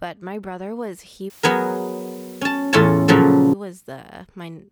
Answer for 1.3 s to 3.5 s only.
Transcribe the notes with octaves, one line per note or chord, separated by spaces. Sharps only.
F#3 B3 G#4 A#4
C#4 A5
E2 A2 C#4 F4 C#5 A5
A#2 C#3 F3 F#3 A4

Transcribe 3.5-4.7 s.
was the my